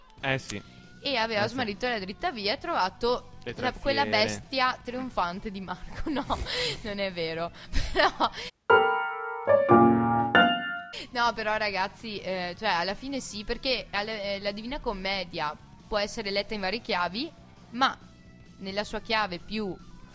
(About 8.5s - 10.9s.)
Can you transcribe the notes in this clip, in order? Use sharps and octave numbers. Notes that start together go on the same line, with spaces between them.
G4 A4 A#4 B5 F6
C#5 D5
D#1 F#2 A#2 C#3 F4 D6
F5 F6 F#6 A6 F7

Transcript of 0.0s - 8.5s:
Eh sì. E aveva smarrito la dritta via e ha trovato la- quella bestia trionfante di Marco. No, non è vero. Però,